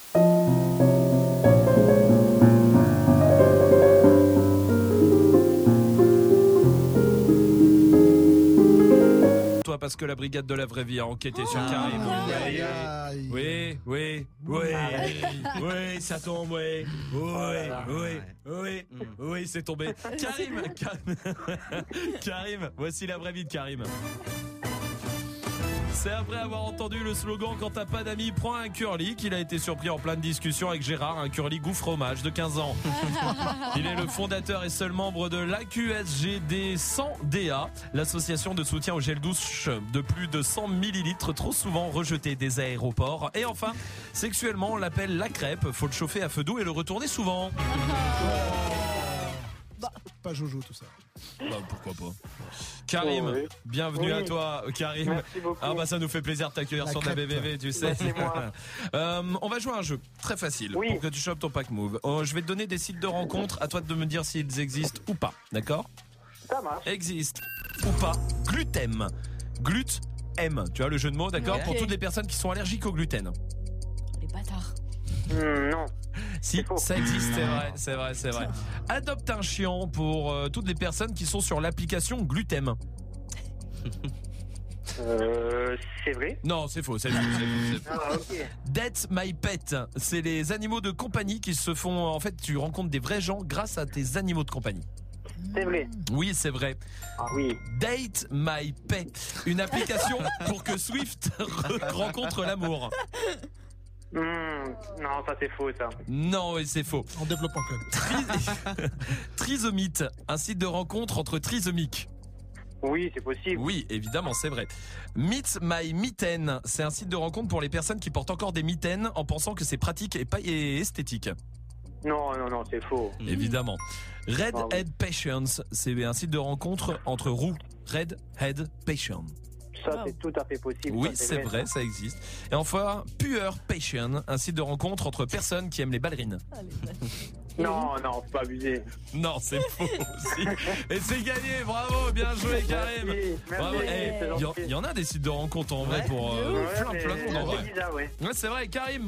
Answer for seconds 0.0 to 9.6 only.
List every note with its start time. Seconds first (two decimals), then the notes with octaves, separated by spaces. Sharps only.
0.15 F3 D#5
0.47 C2
0.80 C3 C#5
1.12 C3
1.44 A#1 C#5
1.67 C5
1.77 G#3
1.88 C#5
2.09 A#2
2.41 A#2
2.74 G1
3.07 G1
3.21 D#5
3.30 C#5
3.39 G3 C5
3.61 C#5
3.71 G3 C5
3.82 C#5
4.04 G2 C5
4.36 G2
4.68 A#3 A#4
4.91 G#4
5.01 D#3
5.11 G4
5.33 C4 F4
5.66 A#2
5.98 G3 F4
6.30 G3 G4
6.56 F4
6.62 F1 G4
6.95 G#3 A#4
7.28 D#3 G#4
7.60 D#3
7.93 F2 G#4
8.25 D#3
8.57 G#3 G4
8.79 G#4
8.91 C4
9.01 A#4
9.22 G#2 C#5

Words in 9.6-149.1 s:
toi parce que la brigade de la vraie vie a enquêté sur Karim. Aïe, Oui, oui, oui, oui, oui, ça tombe, oui, oui, oui, oui, oui, c'est tombé. Karim, Karim, Karim, voici la vraie vie de Karim. C'est après avoir entendu le slogan Quand t'as pas d'amis, prends un curly qu'il a été surpris en pleine discussion avec Gérard, un curly goût fromage de 15 ans. Il est le fondateur et seul membre de l'AQSGD 100DA, l'association de soutien au gel douche de plus de 100 millilitres trop souvent rejeté des aéroports. Et enfin, sexuellement, on l'appelle la crêpe. Faut le chauffer à feu doux et le retourner souvent. Pas Jojo tout ça. Bah, pourquoi pas. Karim, Oh, oui. bienvenue Oui. à toi, Karim. Merci beaucoup. Ah bah ça nous fait plaisir de t'accueillir sur la. BBV, tu sais. Bah. Euh, on va jouer à un jeu très facile pour que tu chopes ton pack move. Euh, je vais te donner des sites de rencontres, à toi de me dire s'ils existent ou pas, d'accord? Ça marche. Existe ou pas Glutem. Glut M, tu vois le jeu de mots, d'accord? Pour toutes les personnes qui sont allergiques au gluten. Les bâtards. Hmm, non. Si, ça existe, c'est vrai, c'est vrai, c'est vrai. Adopte un chien pour euh, toutes les personnes qui sont sur l'application Glutem. Euh, c'est vrai? Non, c'est faux, c'est faux, c'est faux. Ah, ok. My Pet, c'est les animaux de compagnie qui se font. En fait, tu rencontres des vrais gens grâce à tes animaux de compagnie. C'est vrai. Oui, c'est vrai. Ah oui. Date My Pet, une application pour que Swift re- rencontre l'amour. Hmm, non, ça c'est faux, ça. Non, oui, c'est faux. En développant code. Trisomite, un site de rencontre entre trisomiques. Oui, c'est possible. Oui, évidemment, c'est vrai. Meet My Mitten, c'est un site de rencontre pour les personnes qui portent encore des mitaines en pensant que c'est pratique et pas et esthétique. Non, non, non, c'est faux. Évidemment. Red Ah oui. Head Patience, c'est un site de rencontre entre roues. Red Head Ça, c'est tout à fait possible. Oui, c'est vrai, ça. ça existe. Et enfin, Pure Passion, un site de rencontre entre personnes qui aiment les ballerines. Non, non, faut pas abuser. Non, c'est faux aussi. Et c'est gagné, bravo, bien joué Karim. Merci, Bravo. merci, Eh, Il y, en- a des sites de rencontres en vrai pour euh, Ouais, plein, plein de monde en c'est vrai. bizarre, ouais. Ouais, c'est vrai, Karim,